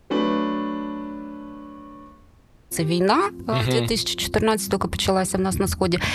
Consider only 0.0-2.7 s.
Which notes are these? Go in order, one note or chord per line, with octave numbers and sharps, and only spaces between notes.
F#3 A3 D4 B4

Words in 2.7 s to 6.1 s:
Це війна Мгм. 2014 року почалася в нас на сході.